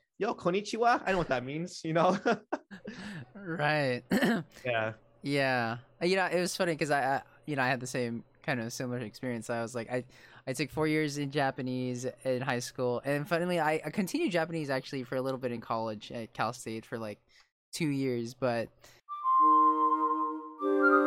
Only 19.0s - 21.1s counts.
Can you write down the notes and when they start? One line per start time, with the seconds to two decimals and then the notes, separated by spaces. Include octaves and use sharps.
19.08 D6
19.24 C6
19.39 D#4 A#4
20.60 D4 G4 C5 D6
20.80 F6
20.91 D#6